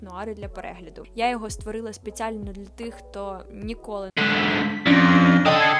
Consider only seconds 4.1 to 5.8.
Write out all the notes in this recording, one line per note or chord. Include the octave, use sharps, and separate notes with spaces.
G#2 D3 B6
F2 C#4 D4 A#6
D3 A4 D#5 G5 D#6
G#6 C7 C#7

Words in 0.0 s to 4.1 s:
нуари для перегляду. Я його створила спеціально для тих, хто ніколи